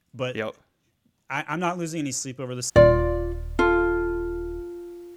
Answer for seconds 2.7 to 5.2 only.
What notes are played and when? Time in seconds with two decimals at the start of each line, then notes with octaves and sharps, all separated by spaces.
2.76 D#1 F4 D5
3.59 F4 A4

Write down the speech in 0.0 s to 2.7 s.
But yep I, I'm not losing any sleep over this.